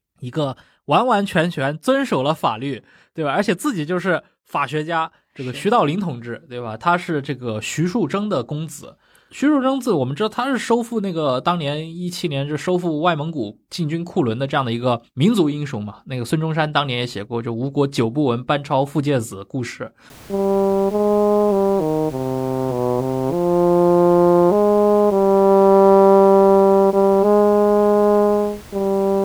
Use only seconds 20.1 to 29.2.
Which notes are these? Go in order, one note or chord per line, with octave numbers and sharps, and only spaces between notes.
G3
G#3
G3
D#3
C3
B2
C3
F3
G#3
G3
G3
G#3
G3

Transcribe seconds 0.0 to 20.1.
一个完完全全遵守了法律，对吧？而且自己就是法学家，这个徐道林同志，对吧？他是这个徐树铮的公子。徐树铮字，我们知道他是收复那个当年一七年就收复外蒙古进军库伦的这样的一个民族英雄嘛。那个孙中山当年也写过就吴国九不闻班超傅介子故事，